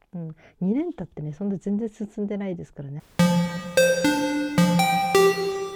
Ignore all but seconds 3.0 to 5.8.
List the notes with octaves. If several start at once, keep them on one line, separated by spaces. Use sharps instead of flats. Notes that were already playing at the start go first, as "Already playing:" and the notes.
F3
C5
D4
F3
G5
G4